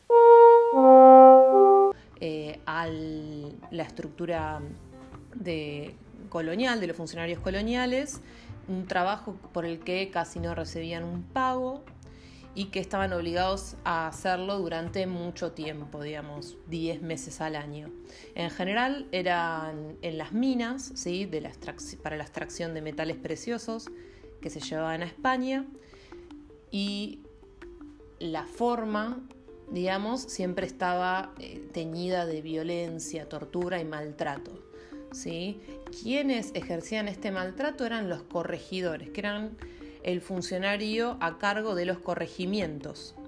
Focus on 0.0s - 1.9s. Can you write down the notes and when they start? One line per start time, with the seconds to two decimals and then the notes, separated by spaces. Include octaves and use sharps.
0.11 A#4
0.75 C4
1.53 G4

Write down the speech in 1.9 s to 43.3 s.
eh, a la estructura colonial, de los funcionarios coloniales, un trabajo por el que casi no recibían un pago y que estaban obligados a hacerlo durante mucho tiempo, digamos, 10 meses al año. En general eran en las minas, ¿sí? para la extracción de metales preciosos que se llevaban a España y la forma, digamos, siempre estaba eh, teñida de violencia, tortura y maltrato. ¿sí? Quienes ejercían este maltrato eran los corregidores, que eran el funcionario a cargo de los corregimientos.